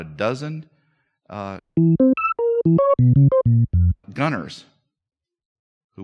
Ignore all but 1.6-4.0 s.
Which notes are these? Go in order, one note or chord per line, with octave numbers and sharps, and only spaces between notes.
E3
C4
E6
A#4
E3
C#5
B2
C#3
C5
A#2
F2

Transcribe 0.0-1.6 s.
a dozen uh,